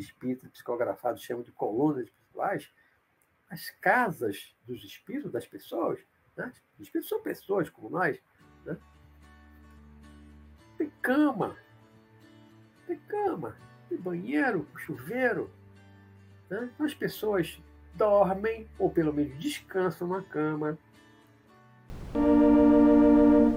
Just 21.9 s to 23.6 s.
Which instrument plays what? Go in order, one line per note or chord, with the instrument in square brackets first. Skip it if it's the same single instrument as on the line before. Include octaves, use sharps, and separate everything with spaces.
[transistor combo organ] A#3 D4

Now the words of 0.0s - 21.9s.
espíritas psicografados chamam de colunas espirituais, as casas dos espíritos, das pessoas, né? os espíritos são pessoas como nós, né? tem cama, tem cama, tem banheiro, chuveiro. Né? As pessoas dormem, ou pelo menos descansam na cama,